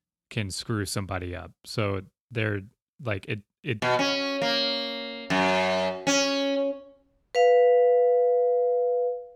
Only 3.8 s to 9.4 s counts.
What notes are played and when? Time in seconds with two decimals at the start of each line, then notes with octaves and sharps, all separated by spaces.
3.82 B2
3.99 C#4
4.42 A#3
5.30 F#2
6.07 C#4
7.35 B4 F5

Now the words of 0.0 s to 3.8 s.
can screw somebody up. So they're like it it